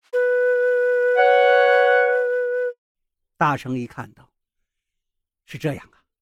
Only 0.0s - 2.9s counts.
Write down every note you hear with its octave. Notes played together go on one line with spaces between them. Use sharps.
B4
C#5 F#5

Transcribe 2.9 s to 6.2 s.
大成一看到，是这样啊，